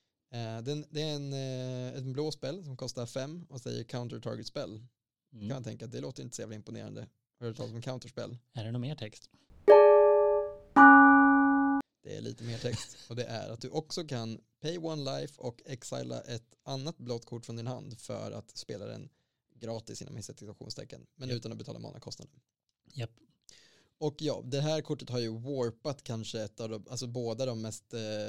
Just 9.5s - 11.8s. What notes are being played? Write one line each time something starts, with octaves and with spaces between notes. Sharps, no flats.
G#4 D5 A5
C#4 G#5 B5 D6 F#6